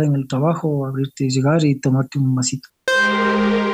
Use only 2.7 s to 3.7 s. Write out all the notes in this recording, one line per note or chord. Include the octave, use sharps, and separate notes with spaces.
G#3 G4 A#4 C5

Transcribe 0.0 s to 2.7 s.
en el trabajo, abrirte, llegar y tomarte un vasito,